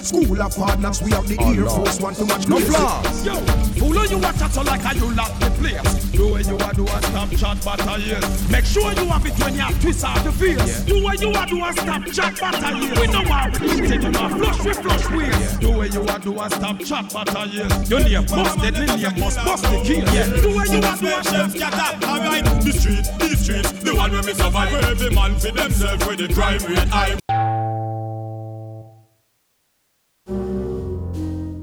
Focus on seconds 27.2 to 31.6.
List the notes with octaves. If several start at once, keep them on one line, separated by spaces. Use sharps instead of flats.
A2 G5
C2 A#2 G3 F#4
F1
D#4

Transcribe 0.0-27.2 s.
School of hard knocks, we have the Air oh, Force One too much. No flaws. Yo, fool you watch out so like a you lock the place. Do what you a do a stop chat battalion. Make sure you have it when you twist out the face. Do what you a do a stop chat battalion. We know how we take you off flush with flush ways. Do what you a do a stop chat battalion. Your name must deadly name must bust the key. Do what you a do a stop chat Alright, the street, the street, the one where me survive. Where every man for themselves, where the crime rate high.